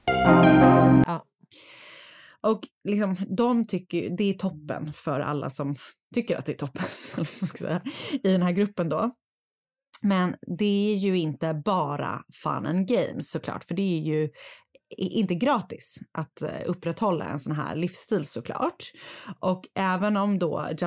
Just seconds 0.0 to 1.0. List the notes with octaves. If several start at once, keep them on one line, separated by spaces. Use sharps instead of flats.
C2 F5
C3 F3 C4 D#4 F5
C2 G5
C3 F3 C4 D#4
C2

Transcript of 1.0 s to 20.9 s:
Ja. Och liksom, de tycker det är toppen för alla som tycker att det är toppen säga, i den här gruppen då. Men det är ju inte bara fun and games såklart, för det är ju inte gratis att eh, upprätthålla en sån här livsstil såklart. Och även om då